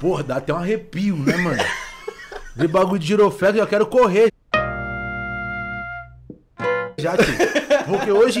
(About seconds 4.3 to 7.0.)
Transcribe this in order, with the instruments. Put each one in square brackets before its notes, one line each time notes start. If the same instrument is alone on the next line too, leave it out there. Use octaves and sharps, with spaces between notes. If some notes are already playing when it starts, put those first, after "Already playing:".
[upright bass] B1 [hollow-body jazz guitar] G2 A#2 [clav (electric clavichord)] D#5 [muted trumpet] F5
[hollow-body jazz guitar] A#2 F#3 B4 [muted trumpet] F4